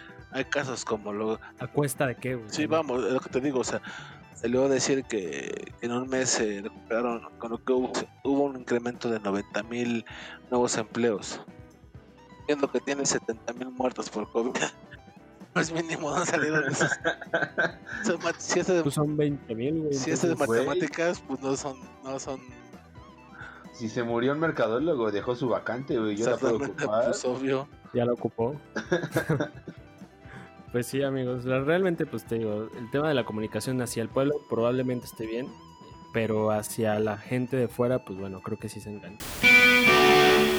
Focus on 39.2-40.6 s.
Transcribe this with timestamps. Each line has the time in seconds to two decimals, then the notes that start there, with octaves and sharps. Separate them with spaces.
39.43 B3 D7
39.87 A3 F#4 D6